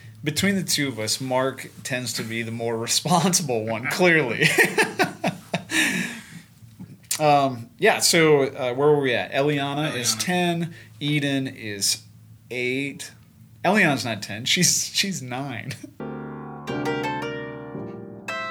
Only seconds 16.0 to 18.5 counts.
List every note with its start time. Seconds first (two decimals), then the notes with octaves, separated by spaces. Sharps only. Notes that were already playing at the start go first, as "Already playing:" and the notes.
Already playing: D2 D3 A3 C4 G4 A#4
16.67 D2 C3 G3 D4 G4 A#4
16.85 G4 A#4
17.03 A4 C5
17.22 A#4 D5
17.74 A#1 A2 G3
18.28 C5 E5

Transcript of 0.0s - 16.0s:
Between the two of us, Mark tends to be the more responsible one, clearly. um, yeah, so uh, where were we at? Eliana, is 10, Eden is 8. Eliana's not 10, she's she's 9.